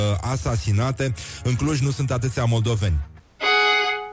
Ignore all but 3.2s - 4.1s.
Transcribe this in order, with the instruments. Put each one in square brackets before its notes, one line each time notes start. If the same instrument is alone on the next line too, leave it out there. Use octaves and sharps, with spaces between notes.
[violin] G#4 F#5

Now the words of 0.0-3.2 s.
asasinate. În Cluj nu sunt atâția moldoveni.